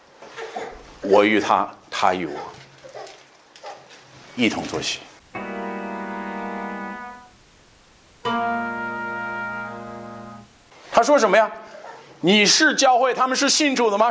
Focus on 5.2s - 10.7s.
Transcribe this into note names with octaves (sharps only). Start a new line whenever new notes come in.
G3 G#3 A#3 B3 E4 F#4
A#2 G#3 A#3 A#4 B5 D6